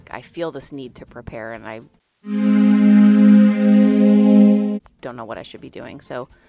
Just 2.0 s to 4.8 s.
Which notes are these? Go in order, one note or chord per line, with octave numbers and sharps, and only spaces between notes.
G#3 C4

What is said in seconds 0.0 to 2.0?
I feel this need to prepare and I